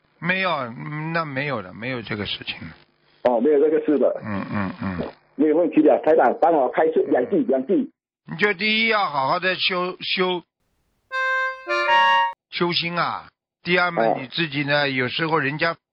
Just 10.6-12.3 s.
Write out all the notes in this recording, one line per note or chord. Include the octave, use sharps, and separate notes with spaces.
C5
F4 D5
C#5 A#5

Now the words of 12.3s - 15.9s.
修心啊，第二嘛，哦你自己呢，有时候人家